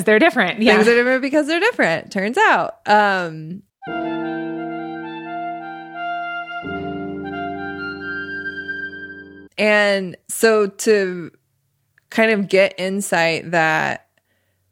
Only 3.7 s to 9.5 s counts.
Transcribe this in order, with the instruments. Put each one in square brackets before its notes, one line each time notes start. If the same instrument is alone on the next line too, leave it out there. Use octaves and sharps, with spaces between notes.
[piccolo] G5
[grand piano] E3 A#3 E4 [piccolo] F5
[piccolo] A5
G5
F5
F5
G5
A5
F5
G5
F5
[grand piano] F2 D3 G3
[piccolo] G5
F5
G5
F6
G6